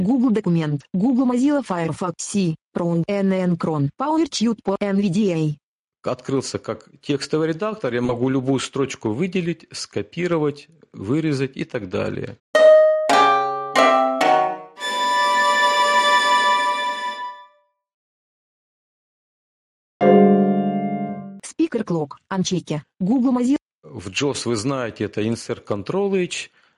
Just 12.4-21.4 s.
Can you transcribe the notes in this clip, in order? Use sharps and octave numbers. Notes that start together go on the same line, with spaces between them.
D#5
C#3 G4
C4 G4 E5
D#3 F#3
D5 B5 A6
D3 G3 G#3 F#4 G#4 C5 D5 F5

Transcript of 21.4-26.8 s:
Speaker Clock, анчеки, Google Mozilla. В JOS, вы знаете, это Insert Control H,